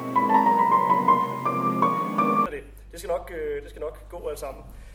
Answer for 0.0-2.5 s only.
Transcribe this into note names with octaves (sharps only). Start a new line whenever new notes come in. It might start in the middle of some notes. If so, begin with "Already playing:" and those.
Already playing: B2 G#3 C4 E4 C#6
B5
A5
C#3 F#3 B3 A#5
A#5
B5
C6
B5
C3 F3 G#3 C6
D6
D#3 G#3 B3 D4 C#6
D6